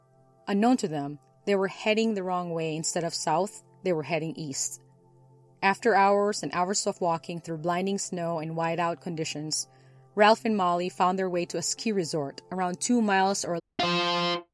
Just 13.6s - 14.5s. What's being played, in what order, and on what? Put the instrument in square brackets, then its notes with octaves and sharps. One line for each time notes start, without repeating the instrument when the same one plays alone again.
[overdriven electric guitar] F4 C5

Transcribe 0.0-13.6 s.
Unknown to them, they were heading the wrong way instead of south, they were heading east. After hours and hours of walking through blinding snow and whiteout conditions, Ralph and Molly found their way to a ski resort around 2 miles or a